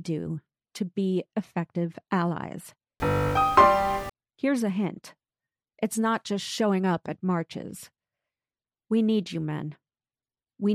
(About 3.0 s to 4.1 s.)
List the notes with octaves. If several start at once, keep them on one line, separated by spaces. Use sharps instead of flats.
G1
G5 D#6
G3 G4 D5 C6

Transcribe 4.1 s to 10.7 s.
Here's a hint it's not just showing up at marches. We need you, men. We